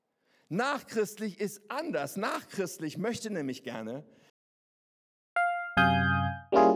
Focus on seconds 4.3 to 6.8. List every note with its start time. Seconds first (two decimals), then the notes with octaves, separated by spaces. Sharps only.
5.36 F5
5.77 F#2 C3 F5 G#5 D#6 G6
6.52 G3 A#3 C#4 E4 F4 G#4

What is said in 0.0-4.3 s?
Nachchristlich ist anders. Nachchristlich möchte nämlich gerne